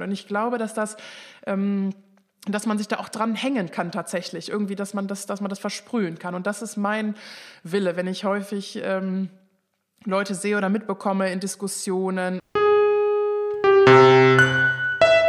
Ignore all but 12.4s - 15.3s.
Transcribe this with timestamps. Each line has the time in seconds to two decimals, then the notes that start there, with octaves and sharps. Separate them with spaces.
12.55 G#4
13.64 G4
13.87 C3
14.39 F#6
15.01 E5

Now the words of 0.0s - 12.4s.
Und ich glaube, dass das, ähm, dass man sich da auch dran hängen kann tatsächlich, irgendwie, dass man das, dass man das versprühen kann. Und das ist mein Wille, wenn ich häufig ähm, Leute sehe oder mitbekomme in Diskussionen,